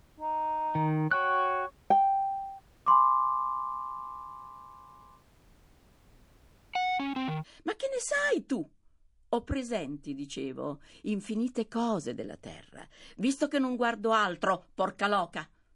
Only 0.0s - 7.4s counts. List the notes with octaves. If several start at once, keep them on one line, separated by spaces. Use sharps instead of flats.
D#4
D#3
F#4 C#5 G5 F#6
G5
G#5 B5 C6 D6
F#5
C#4
C4
D#3